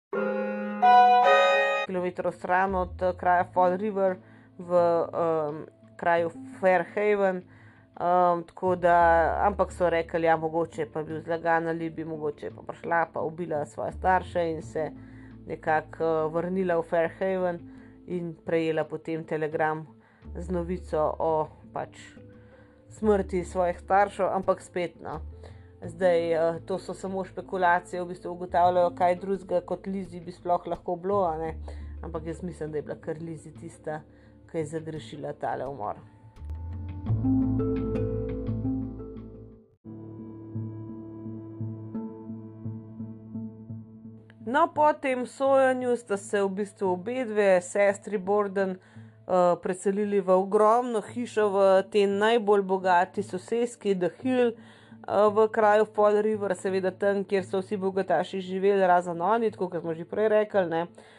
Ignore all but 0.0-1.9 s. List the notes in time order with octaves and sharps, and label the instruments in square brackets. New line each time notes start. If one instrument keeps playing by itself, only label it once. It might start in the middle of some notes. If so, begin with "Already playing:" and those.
[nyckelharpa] G#3 [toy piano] G4 B4 C5
[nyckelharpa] B4 [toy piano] F#5
[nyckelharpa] G#4 D#5 [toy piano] C#5 G5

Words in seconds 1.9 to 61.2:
km stran od uh, kraja Fall River v um, kraju Fairhaven. Um, da, ampak so rekli, da ja, mogoče pa bi zlagan ali bi mogoče pa prišla, pa ubila svoje starše in se nekako uh, vrnila v Fairhaven in prejela potem telegram z novico o pač smrti svojih staršev, ampak spet no. Zdaj, uh, to so samo špekulacije, v bistvu ugotavljajo, kaj drugega kot Lizi bi sploh lahko bilo, ampak jaz mislim, da je bila kar Lizi tista, ki je zagrešila tale umor. No, po tem sojenju sta se v bistvu obe dve sestri Borden uh, preselili v ogromno hišo v tej najbolj bogati sosedski The Hill uh, v kraju Fall River, seveda tam, kjer so vsi bogataši živeli, razen oni, kot smo že prej rekli.